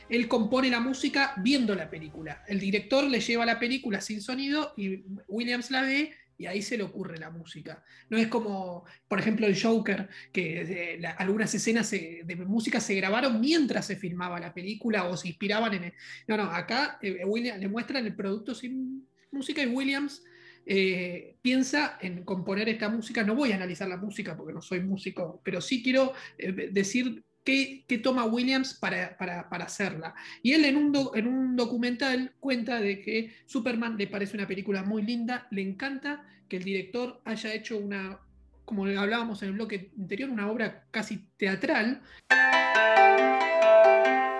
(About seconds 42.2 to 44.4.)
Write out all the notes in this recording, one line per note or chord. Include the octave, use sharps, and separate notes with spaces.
C4 A5
E4
A3
G4
C4
E4
A3
G4
C4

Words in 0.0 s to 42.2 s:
él compone la música viendo la película. El director le lleva la película sin sonido y Williams la ve y ahí se le ocurre la música. No es como, por ejemplo, el Joker, que eh, algunas escenas de música se grabaron mientras se filmaba la película o se inspiraban en... El, no, no, acá eh, le muestran el producto sin música y Williams eh, piensa en componer esta música. No voy a analizar la música porque no soy músico, pero sí quiero decir qué, toma Williams para, hacerla. Y él en un, en un documental cuenta de que Superman le parece una película muy linda, le encanta que el director haya hecho una, como hablábamos en el bloque anterior, una obra casi teatral